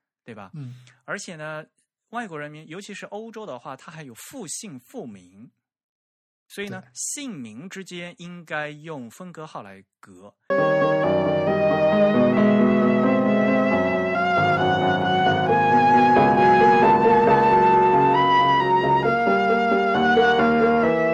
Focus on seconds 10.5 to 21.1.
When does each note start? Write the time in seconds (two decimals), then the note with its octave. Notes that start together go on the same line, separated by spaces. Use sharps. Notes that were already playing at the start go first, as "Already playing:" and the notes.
Already playing: G3 C4 C#5
10.58 D#3
10.82 D#3
11.03 F#2 D5
11.26 D#3
11.47 G3 D#5
11.71 D#3
11.92 G#3
12.14 B2
12.36 G#3 E5
12.59 B2
12.82 B2
13.03 C4
13.26 G#3 E5
13.48 C4
13.71 F#2
13.92 F#2
14.14 F#3 F5
14.37 G#1
14.59 F#2 F#5
14.81 F#2
15.04 F#3 F#5
15.26 G#1
15.48 A#3 G#5
15.70 B2
15.93 B2
16.16 C#2
16.37 F#3 G#5
16.61 A#3
16.82 C#2 A5
17.04 A#3
17.27 C#2
17.50 F#3
17.72 F#3
17.93 C#3
18.15 C#3 B5
18.39 C#3
18.60 F#3 A#5
18.83 C#2
19.05 A#3 F5
19.27 G3
19.49 A#3
19.71 G3
19.94 D#2 F#5
20.17 A#3
20.38 D#2 F5
20.61 A#3
20.83 E3 E5